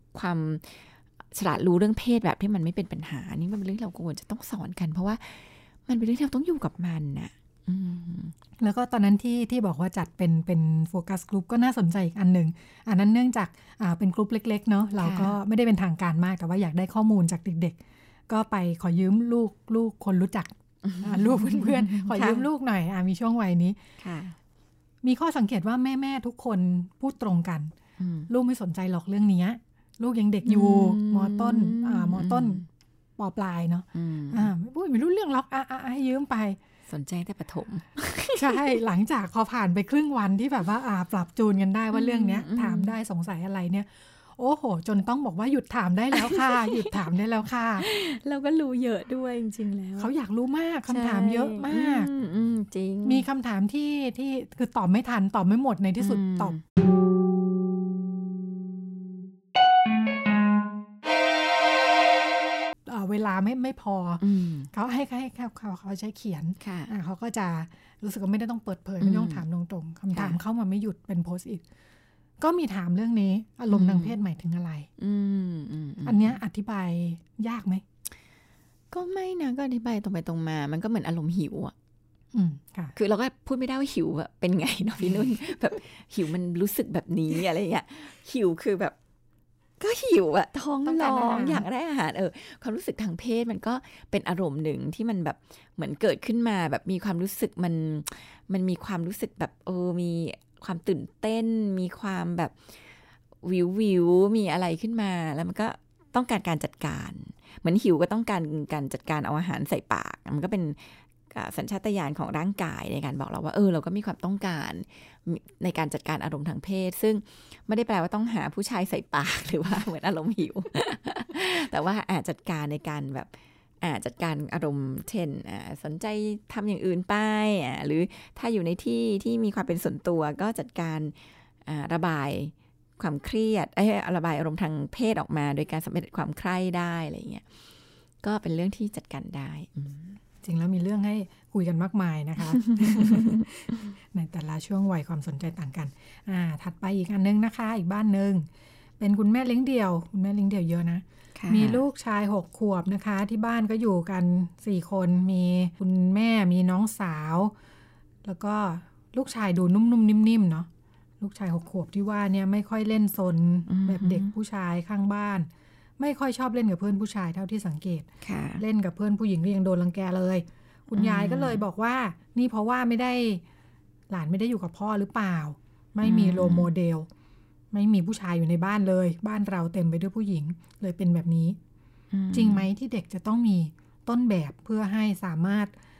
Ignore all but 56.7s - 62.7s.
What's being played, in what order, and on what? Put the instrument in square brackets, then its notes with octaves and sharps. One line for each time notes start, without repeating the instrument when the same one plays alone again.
[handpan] F#3 G4
[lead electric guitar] F#5
A3
C#5
G#3
[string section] D#4 C5 E5 F5 G5